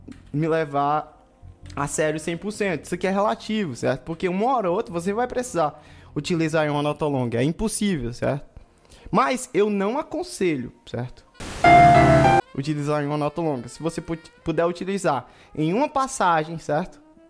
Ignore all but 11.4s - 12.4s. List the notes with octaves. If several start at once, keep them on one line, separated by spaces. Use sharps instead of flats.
D2 C3 E3 F5
D2 C3 E3 E5
F3 G5